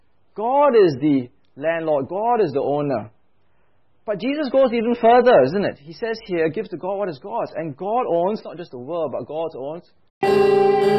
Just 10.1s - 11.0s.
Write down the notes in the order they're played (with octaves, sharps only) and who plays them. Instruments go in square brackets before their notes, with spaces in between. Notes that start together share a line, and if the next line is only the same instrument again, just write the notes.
[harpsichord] D3 G#3 C4 [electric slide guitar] G4
[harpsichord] D3 G#3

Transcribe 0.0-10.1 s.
God is the landlord. God is the owner. But Jesus goes even further, isn't it? He says here, give to God what is God's. And God owns not just the world, but God owns